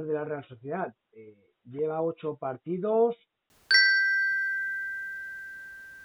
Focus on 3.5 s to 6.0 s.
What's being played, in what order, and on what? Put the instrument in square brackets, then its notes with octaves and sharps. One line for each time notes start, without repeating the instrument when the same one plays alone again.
[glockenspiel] G6 B6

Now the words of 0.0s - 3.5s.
de la Real Sociedad. Eh, lleva ocho partidos,